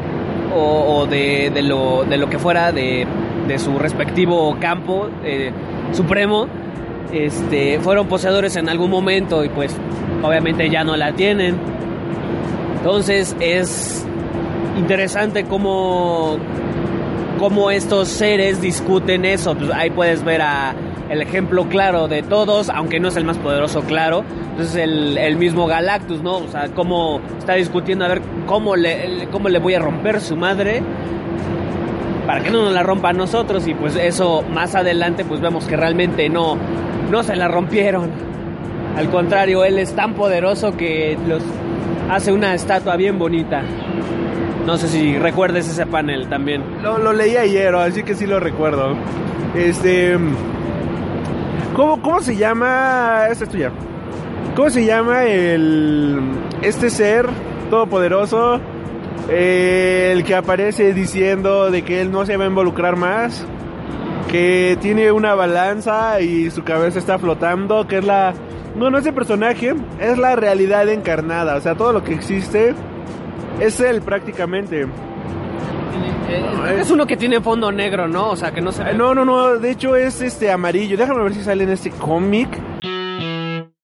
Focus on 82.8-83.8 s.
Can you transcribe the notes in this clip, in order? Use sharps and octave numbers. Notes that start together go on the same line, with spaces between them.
F#3
E3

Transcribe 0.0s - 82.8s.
o, o de, de lo, de lo que fuera de, de su respectivo campo eh, supremo, este, fueron poseedores en algún momento y pues obviamente ya no la tienen. Entonces es interesante cómo, cómo estos seres discuten eso. Pues ahí puedes ver el ejemplo claro de todos, aunque no es el más poderoso, claro. Entonces el, el mismo Galactus, ¿no? O sea, cómo está discutiendo a ver cómo le, cómo le voy a romper su madre para que no nos la rompa a nosotros y pues eso más adelante pues vemos que realmente no, no se la rompieron. Al contrario, él es tan poderoso que los hace una estatua bien bonita. No sé si recuerdes ese panel también. Lo, lo leí ayer, así que sí lo recuerdo. Este. ¿Cómo, cómo se llama? Esta es tuya. ¿Cómo se llama el. Este ser todopoderoso? Eh, el que aparece diciendo de que él no se va a involucrar más. Que tiene una balanza y su cabeza está flotando. Que es la. No, no es el personaje, es la realidad encarnada. O sea, todo lo que existe Es él prácticamente. Es uno que tiene fondo negro, ¿no? O sea, que no se ve. No, no, no, de hecho es este amarillo. Déjame ver si sale en este cómic.